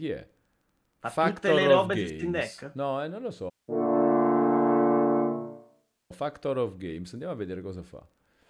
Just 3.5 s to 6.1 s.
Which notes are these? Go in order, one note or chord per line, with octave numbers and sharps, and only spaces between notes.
A#2 D3 A3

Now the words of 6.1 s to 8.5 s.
Factor of Games. Andiamo a vedere cosa fa.